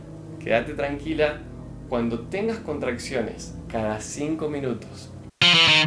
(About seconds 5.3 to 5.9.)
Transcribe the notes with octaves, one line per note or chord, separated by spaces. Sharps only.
F3
E3
D#3